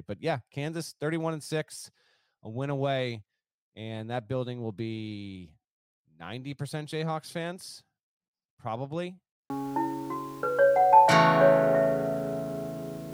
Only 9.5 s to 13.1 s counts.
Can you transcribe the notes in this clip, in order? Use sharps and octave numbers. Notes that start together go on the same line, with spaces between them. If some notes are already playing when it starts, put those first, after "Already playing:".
Already playing: C#3 C#4
E4
F#4
B4
C#5
F#5
A5
E2 C#3 E3 A3 F#4 E5
C#5
E5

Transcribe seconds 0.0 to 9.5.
But yeah, Kansas 31 and 6, a win away. And that building will be 90% Jayhawks fans, probably.